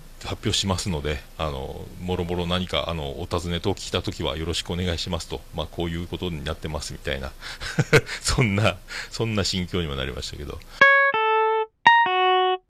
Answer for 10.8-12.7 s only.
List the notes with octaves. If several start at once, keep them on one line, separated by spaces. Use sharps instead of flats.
C#5
A4
A#5
F#4